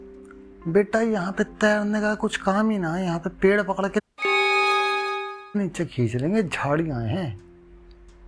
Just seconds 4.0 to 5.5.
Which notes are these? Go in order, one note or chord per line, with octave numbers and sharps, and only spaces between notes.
G4 G#5 D#6 C#7